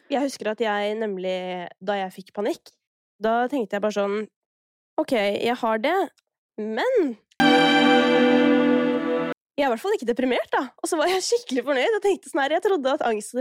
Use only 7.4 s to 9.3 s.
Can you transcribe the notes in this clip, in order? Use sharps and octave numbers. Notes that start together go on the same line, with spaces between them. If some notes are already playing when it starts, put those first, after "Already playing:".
Already playing: E3 B3 D4 G5
E3 B3 D4